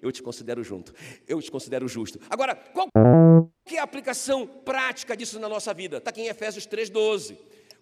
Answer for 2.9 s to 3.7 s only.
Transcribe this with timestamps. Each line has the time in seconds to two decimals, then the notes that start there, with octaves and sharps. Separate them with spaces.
2.95 A2
3.04 B2
3.13 E3